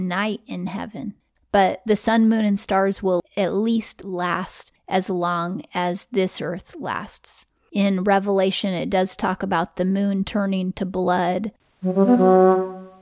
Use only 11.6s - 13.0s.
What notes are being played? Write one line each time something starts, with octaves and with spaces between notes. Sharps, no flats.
F#3
G3
B3
F#3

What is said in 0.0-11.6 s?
night in heaven. But the sun, moon, and stars will at least last as long as this earth lasts. In Revelation, it does talk about the moon turning to blood